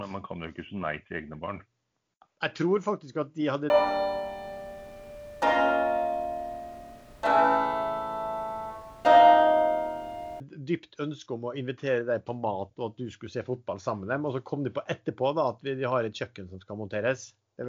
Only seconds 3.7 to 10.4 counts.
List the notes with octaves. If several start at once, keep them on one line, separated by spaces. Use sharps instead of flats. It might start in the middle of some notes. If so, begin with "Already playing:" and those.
Already playing: D3 G3 A#3 D5
A#3 C#4 F4 D#5
C#3 E3 A3 E5
C3 F3 A#3 D#4 F5